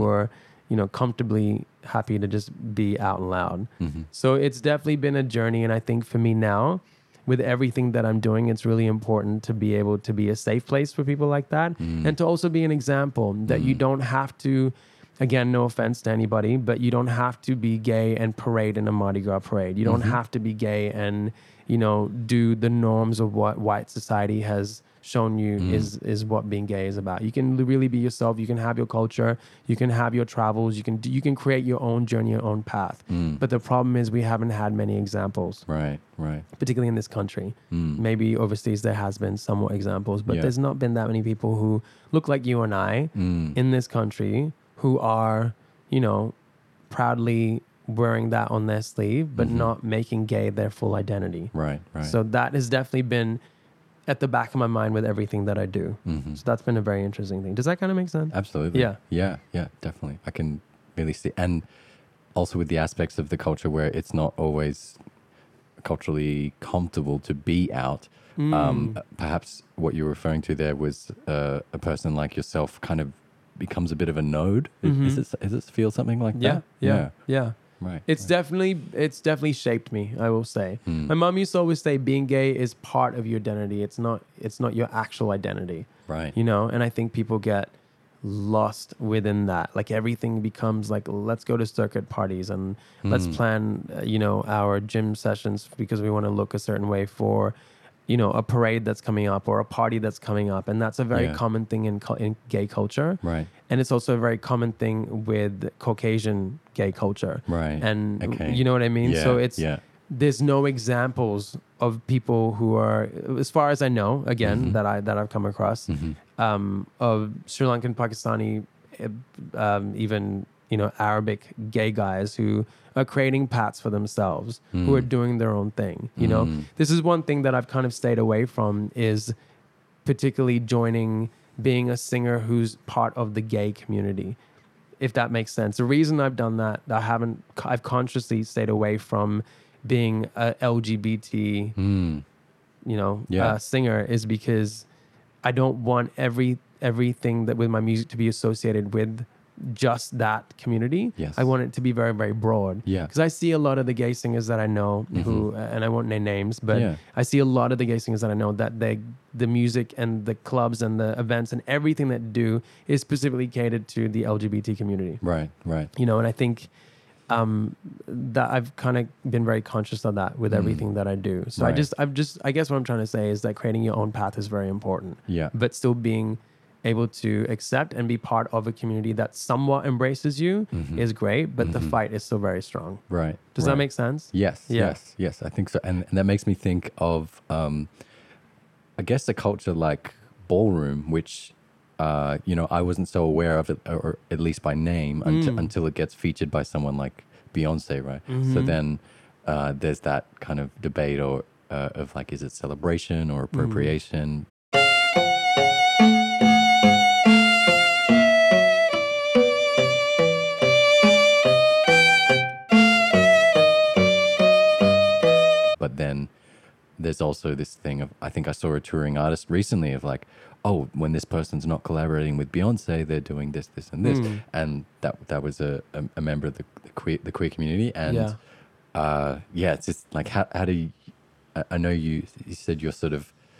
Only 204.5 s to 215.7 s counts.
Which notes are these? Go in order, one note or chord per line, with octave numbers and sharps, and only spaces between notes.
C#3 F5
F3 F#5
C#3
A3
A1 F#5
G#2
A3 F5
F3
A#2 E5
F#3
E4 D5
B3
C3
E3
C3 D5
G#3
C3 D#5
E3 G5
C3
A3 F5
F#2 E5
D#3 D#5
F#2 D5
F#3 D#5
G2 D#5
E3 D#5